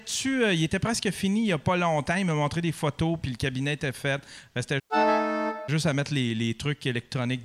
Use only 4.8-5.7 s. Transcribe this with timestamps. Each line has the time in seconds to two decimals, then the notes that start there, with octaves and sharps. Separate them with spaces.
4.92 A3 D#4 A4 F#5 A5
5.07 E5 G#5